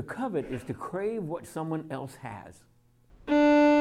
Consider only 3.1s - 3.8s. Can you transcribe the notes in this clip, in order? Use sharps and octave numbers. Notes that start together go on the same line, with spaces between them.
D4